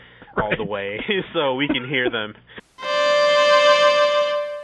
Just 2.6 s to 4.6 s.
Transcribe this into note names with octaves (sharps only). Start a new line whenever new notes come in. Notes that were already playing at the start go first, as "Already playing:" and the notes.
C5 D5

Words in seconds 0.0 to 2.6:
all the way so we can hear them